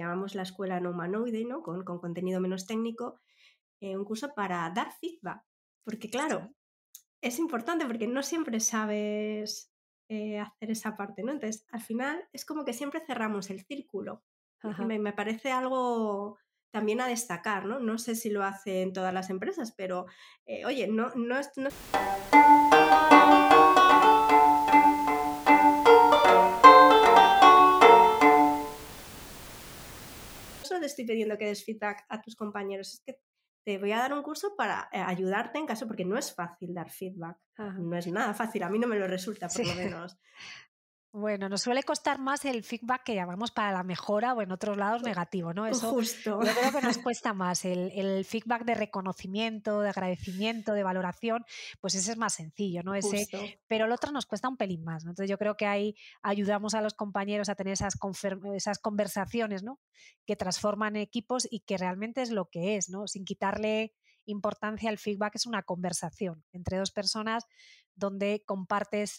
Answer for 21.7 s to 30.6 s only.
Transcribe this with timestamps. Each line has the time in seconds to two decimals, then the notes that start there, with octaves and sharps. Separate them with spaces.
21.94 G3
22.33 D4
22.72 D#3 G4
22.92 D#4
23.11 G3 D4 F#4
23.31 G4
23.51 D#3 F#4
23.76 F#4
23.89 G3 D4
24.02 A4
24.29 D3
24.68 G3 D4
25.07 D3
25.46 G3 D4
25.85 D3 A#4
26.12 D5
26.24 F#3 A#3
26.64 D3 C5
26.90 A4
27.03 F#3 A#3
27.16 G4
27.42 D3 F#4
27.81 F#3 A#3 A4
28.21 D3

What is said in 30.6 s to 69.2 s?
solo te estoy pidiendo que des feedback a tus compañeros, es que te voy a dar un curso para eh, ayudarte en caso, porque no es fácil dar feedback. No es nada fácil, a mí no me lo resulta, por lo menos. Bueno, nos suele costar más el feedback que llamamos para la mejora o en otros lados negativo, ¿no? Eso Justo. yo creo que nos cuesta más. El, feedback de reconocimiento, de agradecimiento, de valoración, pues ese es más sencillo, ¿no? Ese, pero el otro nos cuesta un pelín más. ¿no? Entonces yo creo que ahí ayudamos a los compañeros a tener esas, esas conversaciones, ¿no? Que transforman equipos y que realmente es lo que es, ¿no? Sin quitarle importancia al feedback es una conversación entre dos personas donde compartes